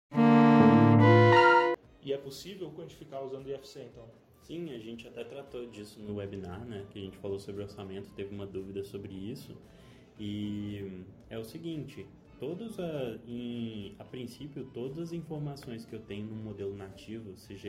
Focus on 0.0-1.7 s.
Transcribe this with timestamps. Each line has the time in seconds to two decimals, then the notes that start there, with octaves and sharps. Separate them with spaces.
0.14 D3 A#3
0.60 A2
1.01 F4 B4
1.32 A#5 F6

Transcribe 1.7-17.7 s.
E é possível quantificar usando IFC, então? Sim, a gente até tratou disso no webinar, né? Que a gente falou sobre orçamento, teve uma dúvida sobre isso. E é o seguinte, todos a, em, a princípio todas as informações que eu tenho no modelo nativo, seja